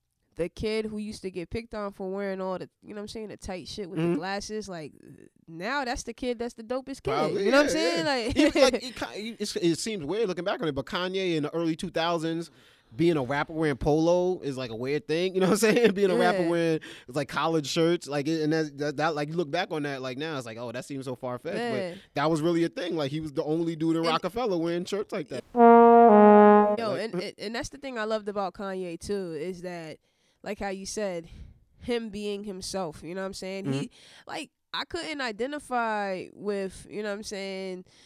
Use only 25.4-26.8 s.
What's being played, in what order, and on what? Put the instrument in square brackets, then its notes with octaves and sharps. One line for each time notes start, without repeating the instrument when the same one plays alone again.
[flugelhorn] A#3
G#3